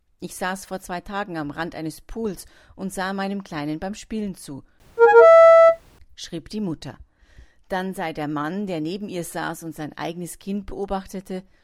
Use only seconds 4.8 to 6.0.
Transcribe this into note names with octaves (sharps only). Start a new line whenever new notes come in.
A#4
G#5
A#4
E5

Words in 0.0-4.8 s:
Ich saß vor zwei Tagen am Rand eines Pools und sah meinem Kleinen beim Spielen zu,